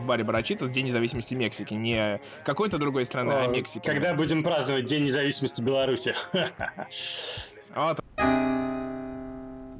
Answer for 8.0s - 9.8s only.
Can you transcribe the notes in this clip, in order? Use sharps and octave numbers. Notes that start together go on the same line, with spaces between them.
C3 D4 G#4 D#5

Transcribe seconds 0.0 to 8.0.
баре Барачитас, День независимости Мексики. Не какой-то другой страны, О, а Мексики. Когда будем праздновать День независимости Беларуси? Вот